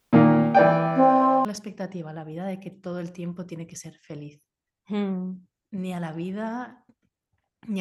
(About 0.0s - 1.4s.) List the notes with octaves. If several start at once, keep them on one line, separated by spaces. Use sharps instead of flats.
A#2 D#3 A#3
E3 D5 G5
C4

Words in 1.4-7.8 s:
la expectativa a la vida de que todo el tiempo tiene que ser feliz. Mm, Ni a la vida, ni